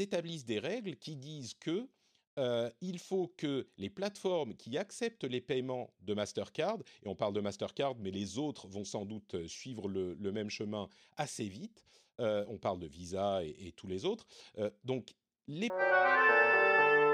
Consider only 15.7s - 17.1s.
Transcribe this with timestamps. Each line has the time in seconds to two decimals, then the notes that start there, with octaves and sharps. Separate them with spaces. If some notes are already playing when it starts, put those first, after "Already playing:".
Already playing: F#3
15.78 A#2 G4 G5
15.91 F#4 F#5
16.02 C4 G4 G5
16.15 A4 A5
16.28 A#2
16.52 G3
16.77 D3